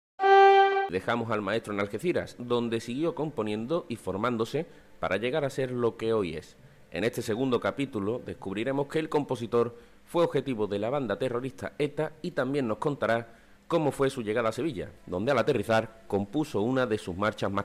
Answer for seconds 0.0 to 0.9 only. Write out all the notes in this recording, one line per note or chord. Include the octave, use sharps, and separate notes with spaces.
G4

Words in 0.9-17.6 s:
dejamos al maestro en Algeciras, donde siguió componiendo y formándose para llegar a ser lo que hoy es. En este segundo capítulo descubriremos que el compositor fue objetivo de la banda terrorista ETA y también nos contará cómo fue su llegada a Sevilla, donde al aterrizar compuso una de sus marchas más